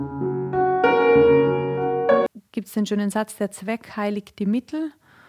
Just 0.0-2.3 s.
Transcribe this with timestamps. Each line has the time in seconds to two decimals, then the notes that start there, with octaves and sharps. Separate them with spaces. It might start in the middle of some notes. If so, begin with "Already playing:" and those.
Already playing: C#3
0.21 F#3
0.53 F#4
0.84 C#4 A#4
1.15 C#3
1.47 F#3
1.77 F#4
2.09 A#3 C#5